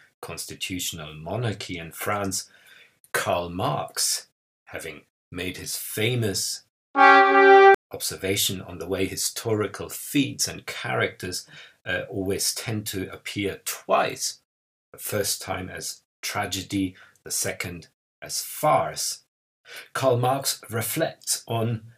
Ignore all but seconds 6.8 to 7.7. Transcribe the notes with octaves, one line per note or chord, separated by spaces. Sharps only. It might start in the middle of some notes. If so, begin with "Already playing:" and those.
C#4 G4
G4